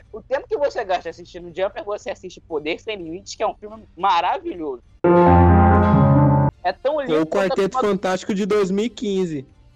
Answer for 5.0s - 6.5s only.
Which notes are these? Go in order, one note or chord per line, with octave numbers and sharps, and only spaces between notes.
F3
F2
G#3
G#3
C#3
D4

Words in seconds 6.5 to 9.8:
É tão lindo Ou o Quarteto Fantástico de 2015.